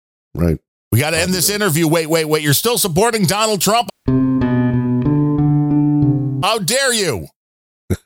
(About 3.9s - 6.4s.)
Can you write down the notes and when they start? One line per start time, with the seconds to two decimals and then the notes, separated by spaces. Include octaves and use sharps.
4.08 C3
4.41 B2
4.73 B2
5.05 D3
5.38 D3
5.71 D4
6.02 C3